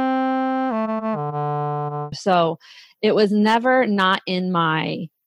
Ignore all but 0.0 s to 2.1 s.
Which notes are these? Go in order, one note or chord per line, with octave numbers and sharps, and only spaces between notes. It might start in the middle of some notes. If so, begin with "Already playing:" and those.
Already playing: C4
A3
A3
A3
D3
D3
D3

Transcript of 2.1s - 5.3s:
So it was never not in my